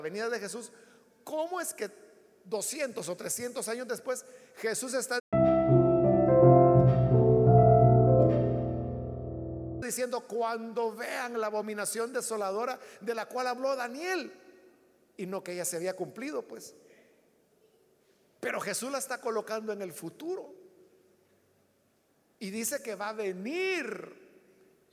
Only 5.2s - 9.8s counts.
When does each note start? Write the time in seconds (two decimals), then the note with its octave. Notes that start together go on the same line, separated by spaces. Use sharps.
5.33 C2 E5
5.68 C3 F3
6.04 C2 D5
6.28 C5
6.40 C3 F3 F5
6.52 E5
6.75 B1
7.11 B2 A3
7.46 B1 F5
7.58 E5
7.69 F5
7.81 B2 A3
8.07 C5
8.17 E2 D5